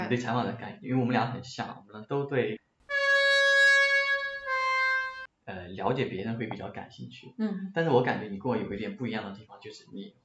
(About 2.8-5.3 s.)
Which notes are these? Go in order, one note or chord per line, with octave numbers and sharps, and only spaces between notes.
C#5
C5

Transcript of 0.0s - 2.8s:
你对采访人感，因为我们俩很像，我们都对